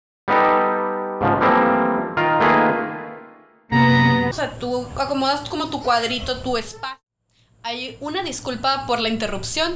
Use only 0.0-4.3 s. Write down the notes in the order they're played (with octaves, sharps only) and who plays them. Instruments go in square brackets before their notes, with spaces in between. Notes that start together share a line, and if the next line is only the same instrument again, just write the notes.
[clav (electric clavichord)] G3 B3 D#4 G4 A4
G#2 C#3 F3
E3 F3 G3 A3 A#3 C4
D#3 F4 A#4
D#3 A3 A#3 F4 G#4 B4
[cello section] F#2 B3 [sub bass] C3 [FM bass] A#3 [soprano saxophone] A#5